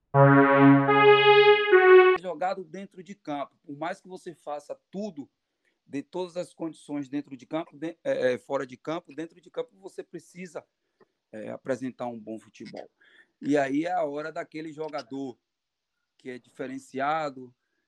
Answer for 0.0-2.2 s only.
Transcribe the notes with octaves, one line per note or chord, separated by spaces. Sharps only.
C#3
G#4
F#4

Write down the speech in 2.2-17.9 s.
jogado dentro de campo. Por mais que você faça tudo de todas as condições dentro de campo, de, é, fora de campo, dentro de campo você precisa é, apresentar um bom futebol. E aí é a hora daquele jogador que é diferenciado,